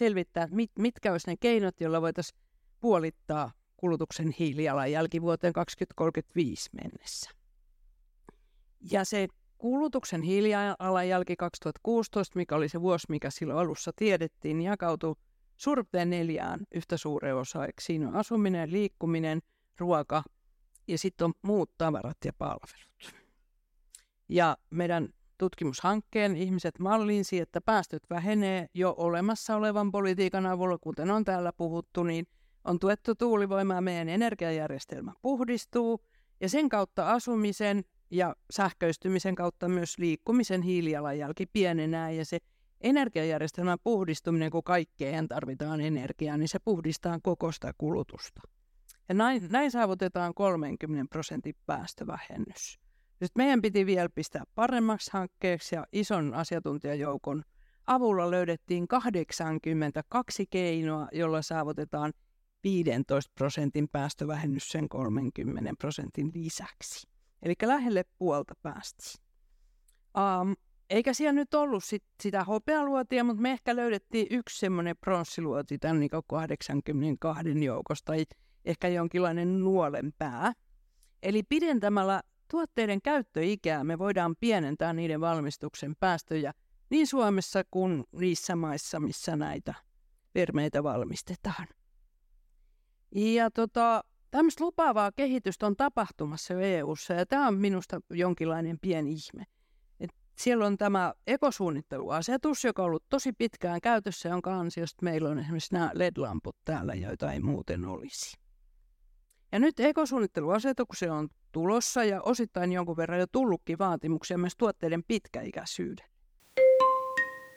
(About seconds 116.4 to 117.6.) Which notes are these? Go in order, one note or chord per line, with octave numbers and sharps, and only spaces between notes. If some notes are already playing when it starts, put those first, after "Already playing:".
C5
C6
A#6